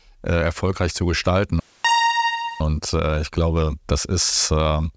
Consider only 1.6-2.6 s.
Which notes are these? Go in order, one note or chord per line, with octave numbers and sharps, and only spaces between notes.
A#5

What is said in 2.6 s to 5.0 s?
Und äh, ich glaube, das ist